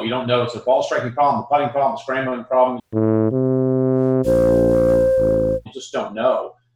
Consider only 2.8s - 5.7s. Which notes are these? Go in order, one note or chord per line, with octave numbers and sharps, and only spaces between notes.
A2
C3
A#1 C5
A1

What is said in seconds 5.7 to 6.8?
You just don't know.